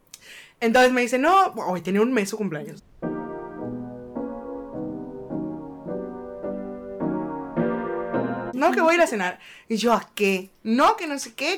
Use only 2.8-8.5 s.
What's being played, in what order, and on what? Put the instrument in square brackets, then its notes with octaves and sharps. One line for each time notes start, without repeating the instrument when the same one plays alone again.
[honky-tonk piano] D3 F3 A#3 D#4 G4
B2 G#3 B3
A#3 C#4 F4 G#4 B4
C3 D#3 G3 B3
D#3 F#3 A#3 C#4
F#3 B3 D4 G4
G3 B3 D4
D#3 F#3 A#3 C#4
F3 A#3 D4 G4 B4
B2 G#3 C4 F4 A#4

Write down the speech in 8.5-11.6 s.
No, que voy a ir a cenar. Y yo, ¿a qué? No, que no sé qué.